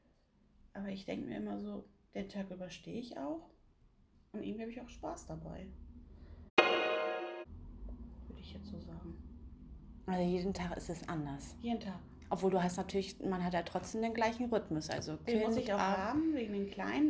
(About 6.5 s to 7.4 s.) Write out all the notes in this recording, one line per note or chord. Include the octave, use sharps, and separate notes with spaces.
F4 A#4 C5 C#5 D#5 F#5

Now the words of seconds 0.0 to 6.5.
Aber ich denke mir immer so, den Tag überstehe ich auch. Und irgendwie habe ich auch Spaß dabei.